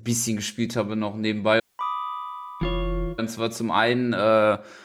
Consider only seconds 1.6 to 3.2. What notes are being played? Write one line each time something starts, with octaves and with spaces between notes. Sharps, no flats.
B5 D6 D#6
F1 E3 F4 C#5